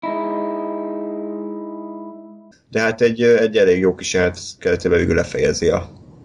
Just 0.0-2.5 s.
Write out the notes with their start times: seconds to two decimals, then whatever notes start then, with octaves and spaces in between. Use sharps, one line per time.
0.03 G#3 D#4 E4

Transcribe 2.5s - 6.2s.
De hát egy, egy elég jó kis keretében végül lefejezi a